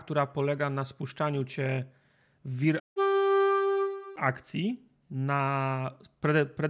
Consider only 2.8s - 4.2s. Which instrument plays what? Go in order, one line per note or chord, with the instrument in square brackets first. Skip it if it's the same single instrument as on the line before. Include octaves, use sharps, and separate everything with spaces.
[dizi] G4